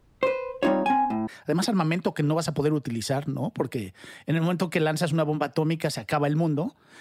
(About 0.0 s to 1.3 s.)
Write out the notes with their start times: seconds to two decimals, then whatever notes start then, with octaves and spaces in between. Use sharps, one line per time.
0.23 B4 C5
0.63 G3 C4 D#4 F4 C#5
0.86 C4 G#5
1.10 A2